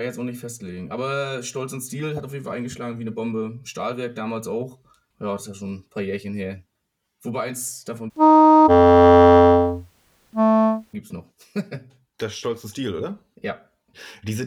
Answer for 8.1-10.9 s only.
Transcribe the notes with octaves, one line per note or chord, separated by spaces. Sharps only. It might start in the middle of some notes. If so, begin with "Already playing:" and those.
D#4
F2
A3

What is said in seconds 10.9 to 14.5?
gibt's noch. Das ist stolzer Stil, oder? ja. Diese,